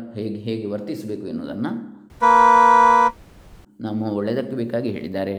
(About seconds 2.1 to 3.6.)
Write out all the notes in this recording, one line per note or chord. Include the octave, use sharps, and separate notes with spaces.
A#3 B4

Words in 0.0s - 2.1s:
ಹೇಗೆ ಹೇಗೆ ವರ್ತಿಸಬೇಕು ಎನ್ನುವುದನ್ನು